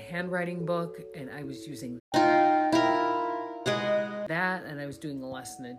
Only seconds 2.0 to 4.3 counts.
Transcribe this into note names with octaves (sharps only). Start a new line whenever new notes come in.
D#4 F4 G5
E4 F4 A#4
G#3 G#4 D#5 F#5